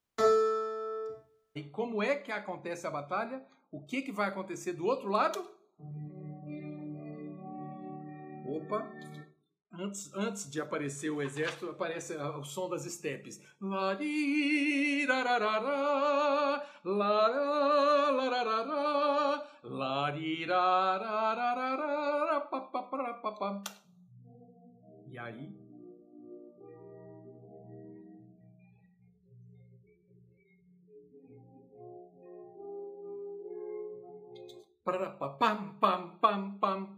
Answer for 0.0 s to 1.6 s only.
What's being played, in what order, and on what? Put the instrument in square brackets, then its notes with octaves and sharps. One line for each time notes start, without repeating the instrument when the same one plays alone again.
[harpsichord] A3